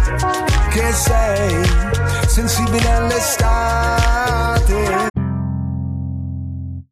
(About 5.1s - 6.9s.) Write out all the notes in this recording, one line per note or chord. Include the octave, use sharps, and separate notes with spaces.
F2 C3 G3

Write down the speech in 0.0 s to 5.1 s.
Che sei sensibile all'estate.